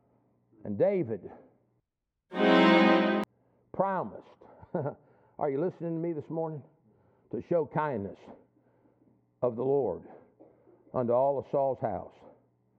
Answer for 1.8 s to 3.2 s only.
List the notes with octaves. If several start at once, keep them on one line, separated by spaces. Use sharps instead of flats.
F#3 G#3 C4 D#4 E4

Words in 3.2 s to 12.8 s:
promised, are you listening to me this morning? To show kindness of the Lord unto all of Saul's house.